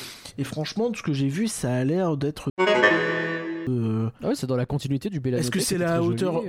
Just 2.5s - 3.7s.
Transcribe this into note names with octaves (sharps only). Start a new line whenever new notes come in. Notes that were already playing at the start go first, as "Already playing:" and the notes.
F#3
G#3
B2
G#2
E3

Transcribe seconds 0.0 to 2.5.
Et franchement, de ce que j'ai vu, ça a l'air d'être.